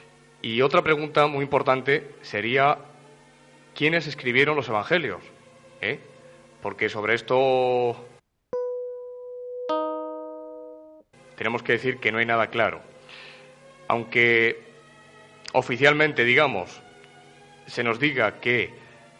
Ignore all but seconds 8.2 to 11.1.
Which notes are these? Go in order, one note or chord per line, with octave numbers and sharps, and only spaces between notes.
B4
D#4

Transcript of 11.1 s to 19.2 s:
tenemos que decir que no hay nada claro. Aunque oficialmente, digamos, se nos diga que